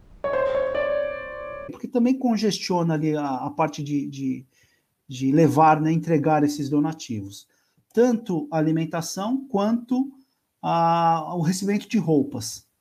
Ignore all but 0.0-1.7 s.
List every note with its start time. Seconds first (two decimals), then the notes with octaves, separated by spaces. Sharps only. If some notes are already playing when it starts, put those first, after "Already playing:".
0.24 C#5
0.33 C5
0.55 C#5
0.75 D5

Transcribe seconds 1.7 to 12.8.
Porque também congestiona ali a, a parte de, de, de, levar, né, entregar esses donativos. Tanto a alimentação quanto a, o recebimento de roupas,